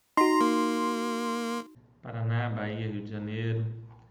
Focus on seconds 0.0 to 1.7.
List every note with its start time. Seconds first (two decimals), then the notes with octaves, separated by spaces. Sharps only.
0.17 D#4 F#4 A#5 C6
0.41 A#3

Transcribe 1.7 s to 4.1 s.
Paraná, Bahia, Rio de Janeiro,